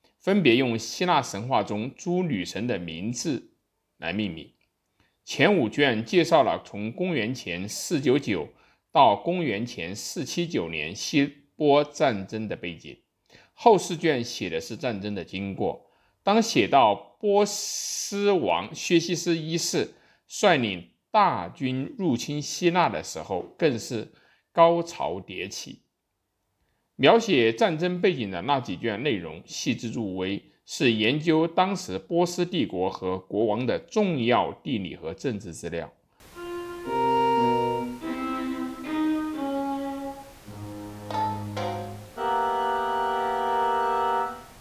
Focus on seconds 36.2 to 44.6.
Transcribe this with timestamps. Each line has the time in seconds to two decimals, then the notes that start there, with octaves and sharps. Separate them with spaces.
36.35 F4
36.86 C3 A#4
37.37 B2
38.01 C4 E4
38.84 D#4
39.33 C#4
40.47 G#2
41.11 D#4 A4
41.57 F3 F#3 C4
42.17 A#3 B3 G4 A#4 E5 F#6